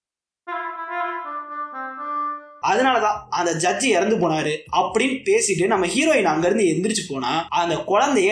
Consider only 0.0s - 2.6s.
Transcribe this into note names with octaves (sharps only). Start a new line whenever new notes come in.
F4
E4
E4
F4
E4
D4
D4
C4
D4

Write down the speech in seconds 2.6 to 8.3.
அதனாலதான் அந்த ஜட்ஜ் இறந்து போனாரு அப்படின்னு பேசிட்டு நம்ம ஹீரோயின் அங்க இருந்து எந்திரிச்சு போனா அந்த குழந்தைய